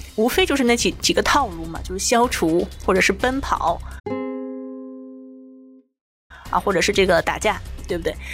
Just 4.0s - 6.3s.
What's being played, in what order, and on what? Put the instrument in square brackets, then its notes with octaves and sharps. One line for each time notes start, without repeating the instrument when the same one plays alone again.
[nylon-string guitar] C4 G#4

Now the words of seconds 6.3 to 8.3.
啊，或者是这个打架。对不对？